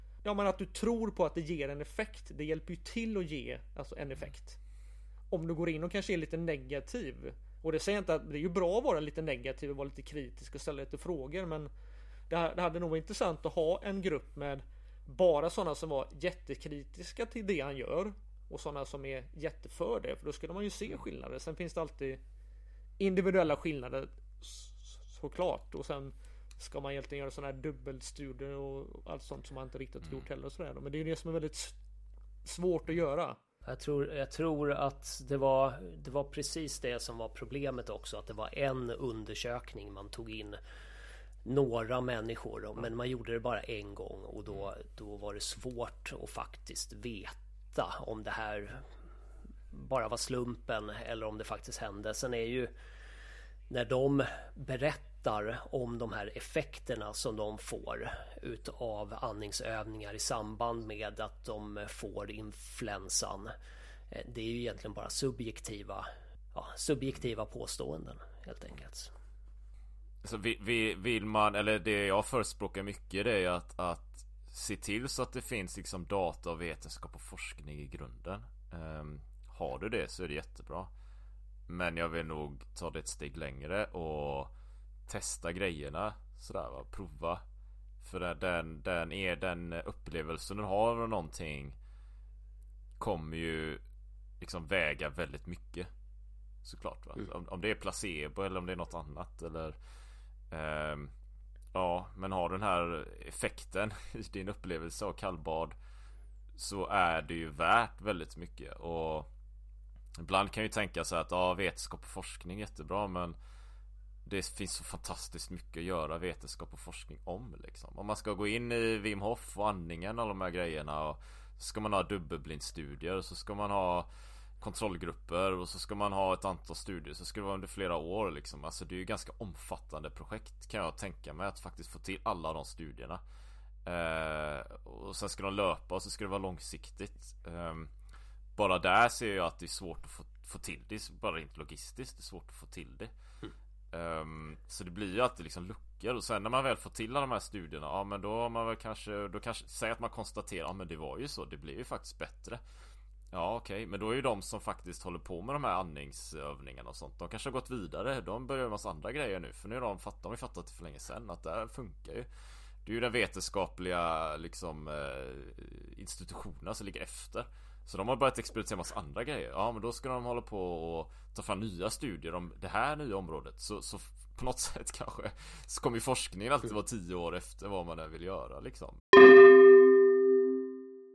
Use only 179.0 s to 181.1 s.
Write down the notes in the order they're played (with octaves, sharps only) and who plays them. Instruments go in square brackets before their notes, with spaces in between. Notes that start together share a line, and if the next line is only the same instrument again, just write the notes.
[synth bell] C4 G4